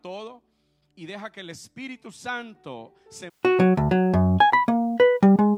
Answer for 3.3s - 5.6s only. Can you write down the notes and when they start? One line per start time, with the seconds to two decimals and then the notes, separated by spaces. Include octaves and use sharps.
3.45 F#4
3.60 F#3
3.77 D2
3.91 F#3
4.14 F#2
4.40 G#5
4.53 B5
4.68 A#3
5.00 B4
5.23 G3
5.39 G#3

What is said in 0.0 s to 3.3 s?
todo y deja que el Espíritu Santo se